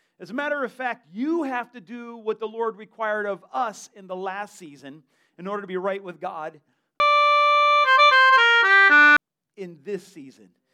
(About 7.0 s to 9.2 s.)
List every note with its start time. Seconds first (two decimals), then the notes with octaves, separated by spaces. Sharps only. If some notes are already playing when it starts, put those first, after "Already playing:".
Already playing: D5
7.85 C5
7.98 D5
8.11 C5
8.31 C5
8.37 A#4
8.63 G4
8.90 D4